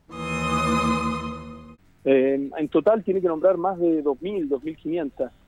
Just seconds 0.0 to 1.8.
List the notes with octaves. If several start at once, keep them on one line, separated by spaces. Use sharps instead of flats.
D#2 E3 C6 D#6